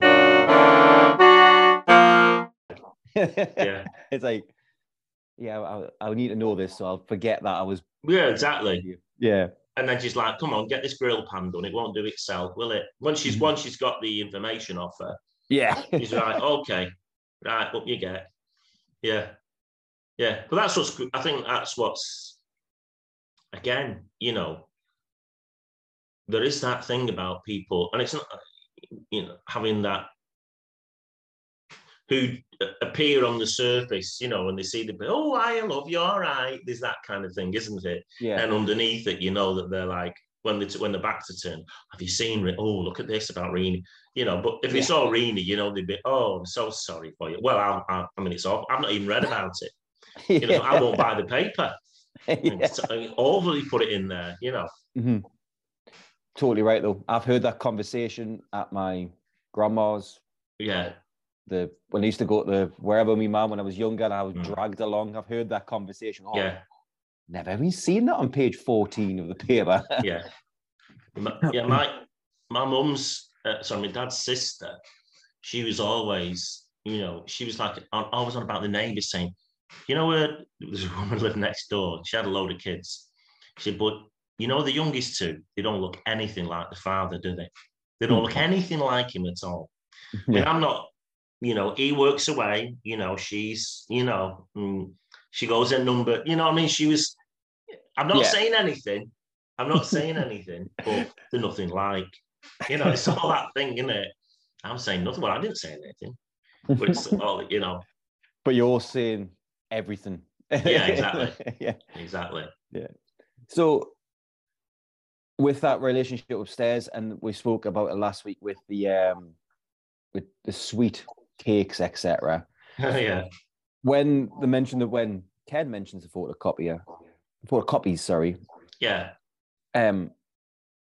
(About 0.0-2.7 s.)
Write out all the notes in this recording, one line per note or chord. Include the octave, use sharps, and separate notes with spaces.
F#2 A#2 F#3 D4 F#4
D3 E3 A#3 C#4 D4
F#3 D4 F#4
F3 A#3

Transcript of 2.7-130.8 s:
cake." yeah, it's like, yeah, I, I need to know this, so I'll forget that I was. yeah, exactly. Yeah, And then she's like, "Come on, get this grill pan done. It won't do itself, will it?" Once she's Mhm. once she's got the information off her, yeah, she's like, okay, right, up you get. Yeah. Yeah. But that's what's, I think that's what's, again, you know, there is that thing about people, and it's not you know having that who appear on the surface, you know, and they see the oh, I love you, all right. There's that kind of thing, isn't it? Yeah. And underneath it, you know that they're like when they when the backs are turned. Have you seen? Re- oh, look at this about Reenie. You know, but if Yeah. you saw Reenie, you know they'd be oh, I'm so sorry for you. Well, I, I, I mean, it's all. I've not even read about it. You know, I won't buy the paper. Yeah. Overly put it in there. You know. Mhm. Totally right, though. I've heard that conversation at my grandma's. Yeah. The when I used to go to wherever my mum when I was younger, and I was Mm. dragged along. I've heard that conversation. Oh, Yeah. never even seen that on page fourteen of the paper. yeah, My- yeah. My my mum's uh, sorry, my dad's sister. She was always, you know, she was like on, always on about the neighbours saying, you know, where there's a woman lived next door. She had a load of kids. She said, but you know, the youngest two, they don't look anything like the father, do they? They don't look anything like him at all. I mean, I'm not, you know, he works away, you know, she's, you know, mm, she goes in number, you know what I mean? She was, I'm not Yeah. saying anything. I'm not saying anything, but they're nothing like, you know, it's all that thing, isn't it? I'm saying nothing. Well, I didn't say anything, but it's all, you know, but you're saying everything. Yeah, exactly. yeah. exactly. Yeah. So, with that relationship upstairs, and we spoke about it last week with the um, with the sweet cakes, etc. yeah. When the mention that when Ken mentions the photocopier, photocopies, sorry, Yeah. um,